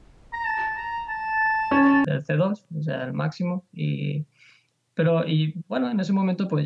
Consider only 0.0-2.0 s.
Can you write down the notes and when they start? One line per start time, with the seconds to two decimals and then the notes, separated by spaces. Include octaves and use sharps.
0.33 A#5
0.45 A5
0.76 A#5
1.08 A5
1.71 C#4